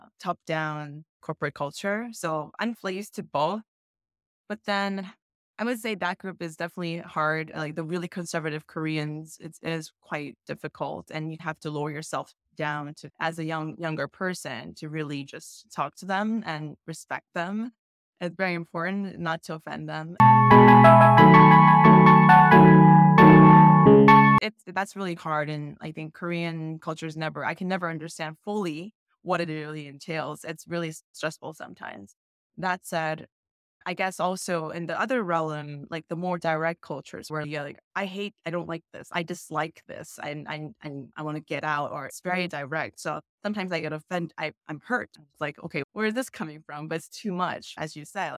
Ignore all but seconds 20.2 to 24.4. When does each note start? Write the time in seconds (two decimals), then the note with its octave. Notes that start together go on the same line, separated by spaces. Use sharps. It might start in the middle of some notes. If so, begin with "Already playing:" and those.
Already playing: B2 G#3 A5 C#6
20.50 B2 G#3 G#5 B5
20.68 G#5 B5
20.84 E5 G#5
21.01 E5 G#5
21.17 D#3 F#3 A3 G#5 B5
21.34 A5 C#6
21.51 G#5 B5
21.67 G#5 B5
21.84 D#3 F#3 A3 A5 C#6
22.06 A5 C#6
22.29 F#5 A5
22.51 D#3 F#3 A3 G#5 B5
23.18 D#3 F#3 A3 A5 C#6
23.86 C#3 G#3
24.08 A5 C#6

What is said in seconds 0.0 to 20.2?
top down corporate culture. So I'm pleased to both. But then I would say that group is definitely hard. Like the really conservative Koreans, it is quite difficult, and you have to lower yourself down to as a young younger person to really just talk to them and respect them. It's very important not to offend them.